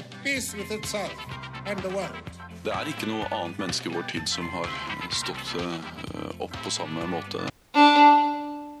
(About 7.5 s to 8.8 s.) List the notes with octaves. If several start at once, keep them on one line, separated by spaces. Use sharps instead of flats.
D4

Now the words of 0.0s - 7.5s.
Det er ikke noe annet menneske i vår tid som har stått eh, opp på samme måte.